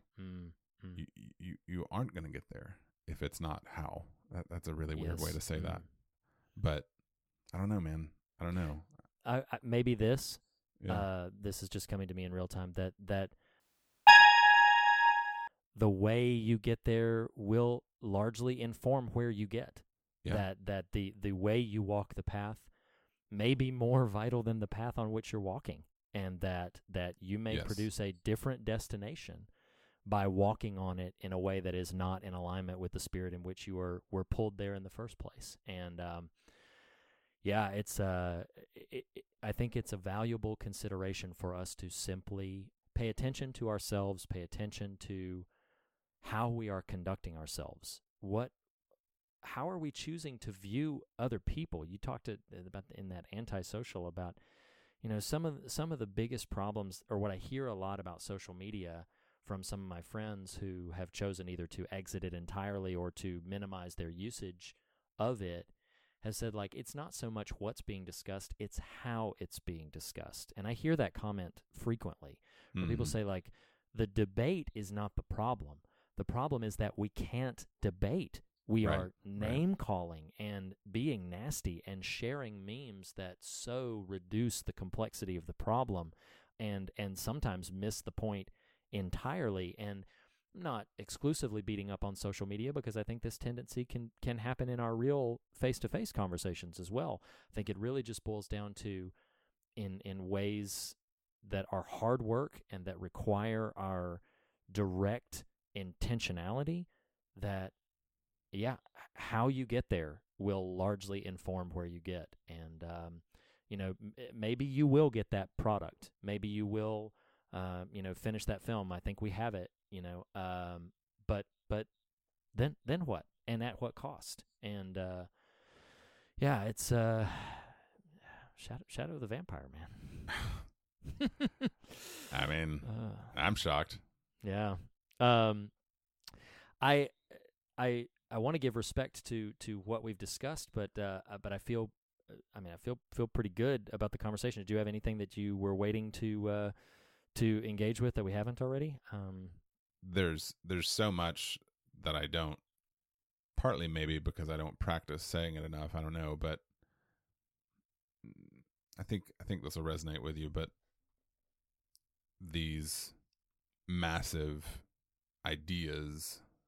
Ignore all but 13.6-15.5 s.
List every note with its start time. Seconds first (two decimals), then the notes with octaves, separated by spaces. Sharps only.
14.07 G#5 A#5 G#6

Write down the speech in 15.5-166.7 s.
the way you get there will largely inform where you get Yeah. that that the the way you walk the path may be more vital than the path on which you're walking and that that you may Yes. produce a different destination by walking on it in a way that is not in alignment with the spirit in which you were were pulled there in the first place. And um yeah it's uh it, it, i think it's a valuable consideration for us to simply pay attention to ourselves pay attention to how we are conducting ourselves. What how are we choosing to view other people? You talked to, about in that antisocial about you know some of some of the biggest problems or what I hear a lot about social media from some of my friends who have chosen either to exit it entirely or to minimize their usage of it has said like it's not so much what's being discussed it's how it's being discussed. And i hear that comment frequently where people Mhm. say like the debate is not the problem. The problem is that we can't debate. We Right, are name calling and being nasty and sharing memes that so reduce the complexity of the problem and and sometimes miss the point entirely and not exclusively beating up on social media because I think this tendency can can happen in our real face-to-face conversations as well. I think it really just boils down to in in ways that are hard work and that require our direct intentionality that yeah, how you get there will largely inform where you get and um you know maybe you will get that product. Maybe you will uh, you know, finish that film. I think we have it, you know. Um, but but then then what? And at what cost? And uh, yeah, it's uh, Shadow Shadow of the Vampire Man. I mean, Uh, I'm shocked. yeah. Um, I I I want to give respect to to what we've discussed, but uh, uh, but I feel. uh, I mean, I feel feel pretty good about the conversation. Do you have anything that you were waiting to uh, to engage with that we haven't already? Um, There's there's so much that I don't. Partly maybe because I don't practice saying it enough. I don't know, but I think I think this will resonate with you. But these massive ideas